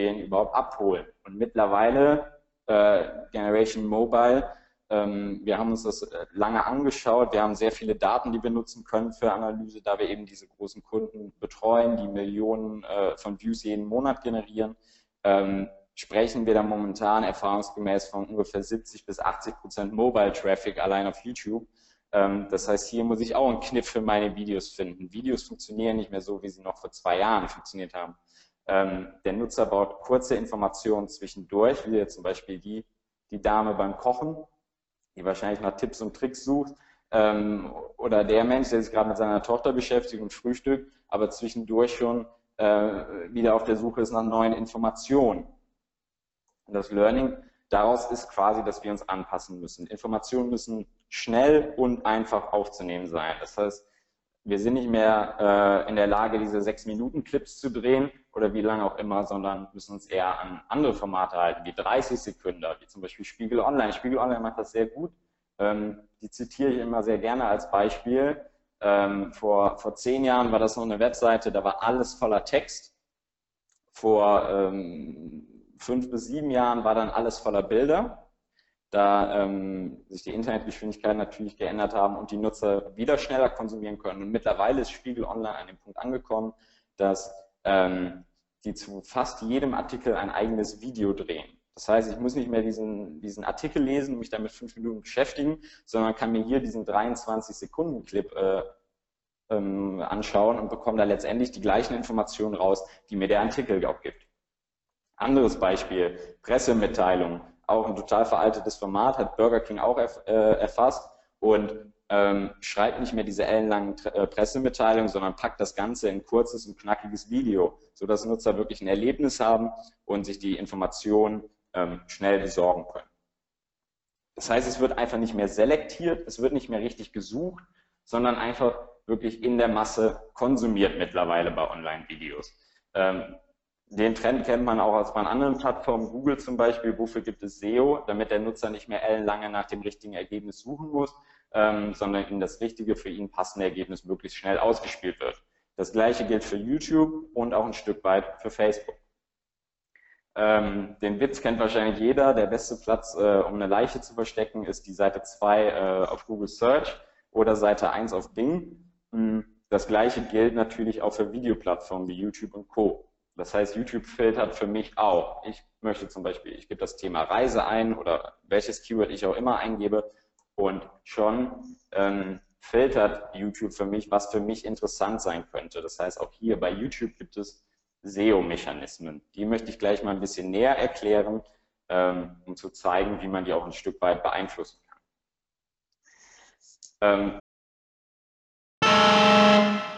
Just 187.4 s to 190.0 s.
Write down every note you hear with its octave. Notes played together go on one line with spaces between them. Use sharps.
G#3 A4